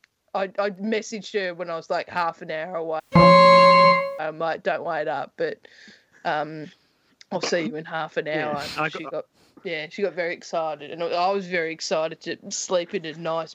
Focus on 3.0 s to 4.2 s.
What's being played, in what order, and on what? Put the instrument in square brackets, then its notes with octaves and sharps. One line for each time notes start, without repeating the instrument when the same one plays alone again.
[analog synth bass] F3 [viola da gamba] C#5 [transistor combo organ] C6